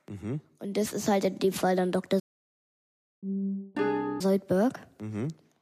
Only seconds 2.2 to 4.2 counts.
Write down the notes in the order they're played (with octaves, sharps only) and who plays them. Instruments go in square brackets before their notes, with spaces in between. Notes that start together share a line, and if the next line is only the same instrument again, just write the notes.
[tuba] G3
[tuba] C2 [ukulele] D4 G#4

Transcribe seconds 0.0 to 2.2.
Und das ist halt in dem Fall dann Dr.